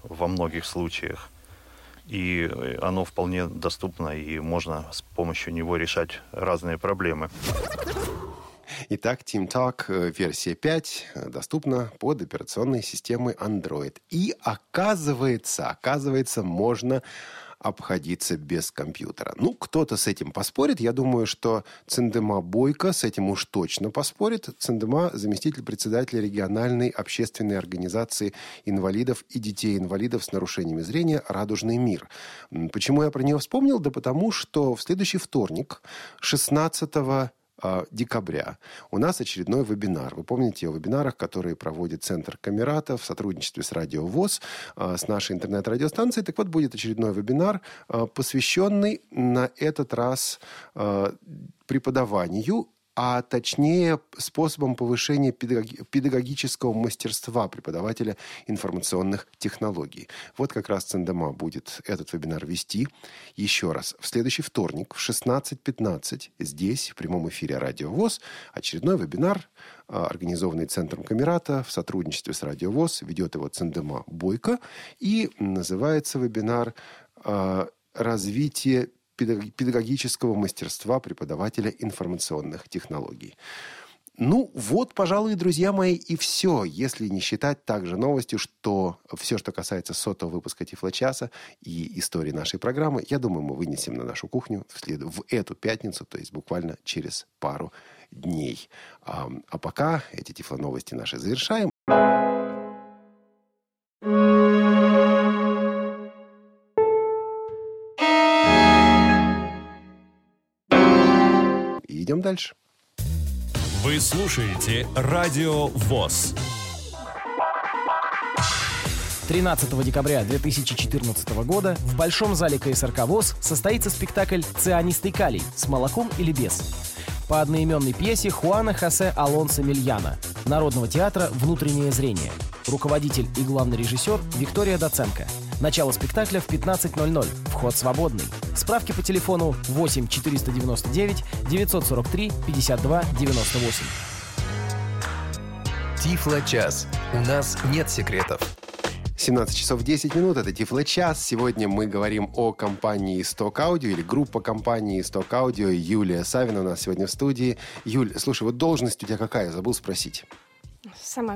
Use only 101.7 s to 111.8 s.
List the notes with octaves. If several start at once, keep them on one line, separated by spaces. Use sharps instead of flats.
G#3 C4 G#4 B4 E5 G#5
G#3 C#5
A4
D#4 E5
D#2 F#3 G#4 G#5
D#2 A#2 F#3 G3 C4 F4 G4 C5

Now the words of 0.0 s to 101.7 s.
во многих случаях. И оно вполне доступно, и можно с помощью него решать разные проблемы. Итак, TeamTalk э, версия 5 э, доступна под операционной системой Android. И оказывается, оказывается, можно обходиться без компьютера. Ну, кто-то с этим поспорит. Я думаю, что Циндема Бойко с этим уж точно поспорит. Циндема– заместитель председателя региональной общественной организации инвалидов и детей инвалидов с нарушениями зрения «Радужный мир». Почему я про нее вспомнил? Да потому что в следующий вторник, 16 а, декабря у нас очередной вебинар. Вы помните о вебинарах, которые проводит Центр Камерата в сотрудничестве с Радио ВОЗ, а, с нашей интернет-радиостанцией. Так вот, будет очередной вебинар, а, посвященный на этот раз преподаванию а точнее способом повышения педагогического мастерства преподавателя информационных технологий. Вот как раз Цендема будет этот вебинар вести. Еще раз, в следующий вторник в 16.15 здесь, в прямом эфире Радио ВОЗ, очередной вебинар, а, организованный Центром Камерата в сотрудничестве с Радио ВОЗ. Ведет его Цендема Бойко. И называется вебинар а, «Развитие педагогического мастерства преподавателя информационных технологий. Ну, вот, пожалуй, друзья мои, и все, если не считать также новостью, что все, что касается сотого выпуска Тифлочаса и истории нашей программы, я думаю, мы вынесем на нашу кухню в, след... в эту пятницу, то есть буквально через пару дней. А, а пока эти Тифло-новости наши завершаем